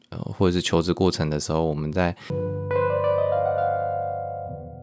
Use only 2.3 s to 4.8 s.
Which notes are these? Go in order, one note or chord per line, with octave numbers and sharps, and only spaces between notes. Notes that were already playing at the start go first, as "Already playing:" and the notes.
Already playing: G2 D3 F3 B4
B4
C5
D5
D5
D#5
F5
F#5
F5
E2 B2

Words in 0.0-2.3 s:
呃，或者是求职过程的时候，我们在